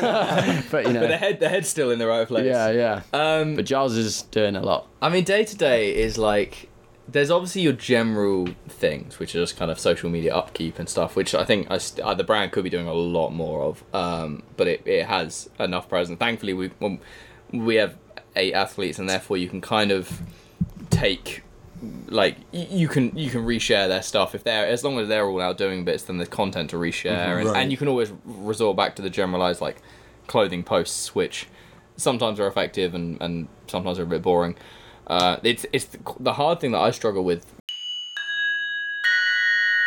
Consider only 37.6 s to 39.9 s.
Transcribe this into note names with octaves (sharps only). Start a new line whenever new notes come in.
F#7
G#6
F#6 A#6 B6 F#7